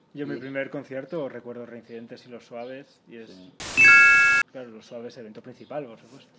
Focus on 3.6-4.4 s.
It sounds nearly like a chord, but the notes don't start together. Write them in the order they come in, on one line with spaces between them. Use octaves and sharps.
E7 C#7 G#6 F6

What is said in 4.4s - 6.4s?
claro, Los Suaves evento principal, por supuesto.